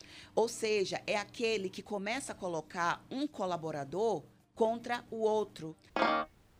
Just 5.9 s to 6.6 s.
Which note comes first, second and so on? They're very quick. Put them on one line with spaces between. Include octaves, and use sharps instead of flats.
C#4 F3 A#3 G3 D#3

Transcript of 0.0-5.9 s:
Ou seja, é aquele que começa a colocar um colaborador contra o outro.